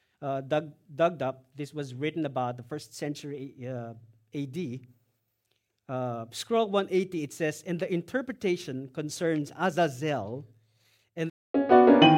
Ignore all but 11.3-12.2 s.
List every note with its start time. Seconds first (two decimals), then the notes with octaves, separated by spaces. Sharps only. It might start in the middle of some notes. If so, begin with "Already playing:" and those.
11.54 C#4
11.69 B3 F#4 D5
11.87 A#3 B3 C#4 D4
12.01 D#3 E3 G5 D#7 F#7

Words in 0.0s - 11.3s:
uh, dug, dug up. This was written about the first century uh, AD. Uh, scroll 180, it says, And the interpretation concerns Azazel and